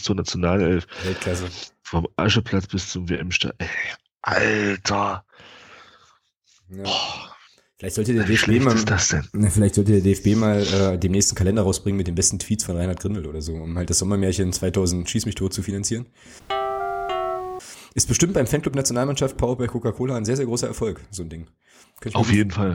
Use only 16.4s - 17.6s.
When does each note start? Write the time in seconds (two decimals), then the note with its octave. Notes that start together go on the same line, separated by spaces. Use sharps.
16.50 G4 E5
16.79 F5
17.09 F#4 E5